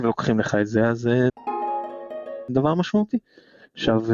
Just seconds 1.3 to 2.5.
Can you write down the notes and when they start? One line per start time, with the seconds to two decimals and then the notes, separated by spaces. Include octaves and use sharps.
1.37 A#5
1.47 F4 G#4 G#5
1.62 D#5
1.67 C#5
1.84 D#5
1.90 C#5
2.10 D#5
2.26 C#5